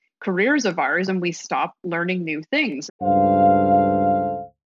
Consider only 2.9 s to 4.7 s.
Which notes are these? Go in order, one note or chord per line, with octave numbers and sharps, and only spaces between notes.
C#2 G2 A4 C5 F5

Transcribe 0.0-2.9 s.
careers of ours and we stop learning new things.